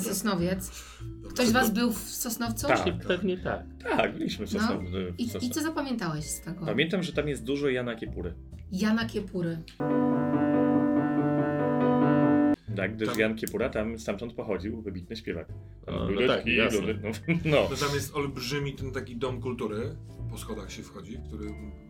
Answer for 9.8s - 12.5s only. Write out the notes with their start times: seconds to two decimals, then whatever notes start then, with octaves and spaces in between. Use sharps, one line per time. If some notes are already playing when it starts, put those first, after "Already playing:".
Already playing: D3 B3
9.90 B3
10.12 D3
10.33 D3
10.54 B3
10.75 D3
10.96 D3
11.17 D3
11.38 D3
11.59 B3
11.81 B3
12.01 D3
12.23 D3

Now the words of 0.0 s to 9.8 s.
Sosnowiec. Ktoś z was był w Sosnowcu? Tak. Pewnie tak. Tak, byliśmy w No. Sosnow- w I, I co zapamiętałeś z tego? Pamiętam, że tam jest dużo Jana Kiepury. Jana Kiepury.